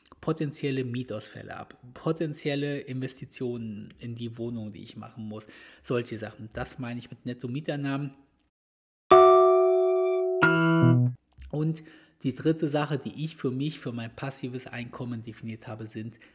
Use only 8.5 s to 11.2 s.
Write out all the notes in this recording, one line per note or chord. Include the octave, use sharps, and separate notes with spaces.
F#4 E5 D6
E3 F6
B2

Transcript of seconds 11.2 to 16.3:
Und die dritte Sache, die ich für mich, für mein passives Einkommen definiert habe, sind